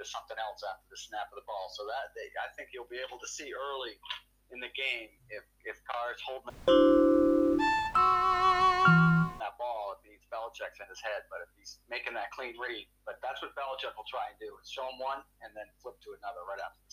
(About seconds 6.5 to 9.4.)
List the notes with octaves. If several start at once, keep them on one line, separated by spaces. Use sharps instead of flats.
D4 E4 F#4 C5
A5
F#4 C6 E6
E3 F6